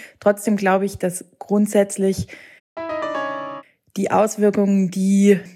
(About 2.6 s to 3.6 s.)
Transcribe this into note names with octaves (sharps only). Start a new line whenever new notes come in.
E4 E5
D#4 D#5
D4 D5
C#4 C#5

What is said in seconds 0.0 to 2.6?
Trotzdem glaube ich, dass grundsätzlich